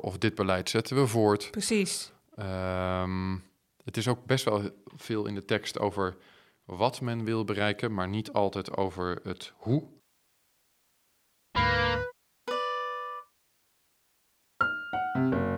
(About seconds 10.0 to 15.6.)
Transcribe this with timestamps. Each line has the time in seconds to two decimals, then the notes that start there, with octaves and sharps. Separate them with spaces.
11.56 D2 G#2 D3 A#3 B4
12.48 B4 D5
14.61 F6
14.93 F#5
15.15 C3
15.32 F#1